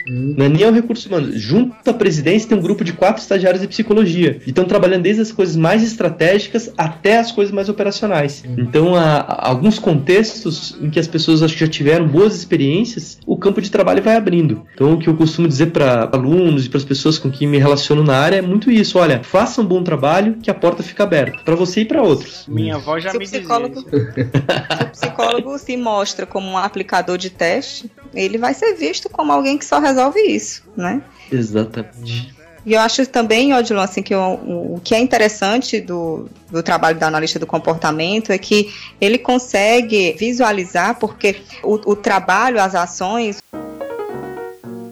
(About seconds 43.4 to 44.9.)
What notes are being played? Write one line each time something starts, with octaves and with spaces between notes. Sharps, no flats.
C#2 C#3 A#3 D#4
C#5
A#4
G#4
C#2 C#3 A#3 F#4
F#4
F#4 A#4
A#2 F#3 A#3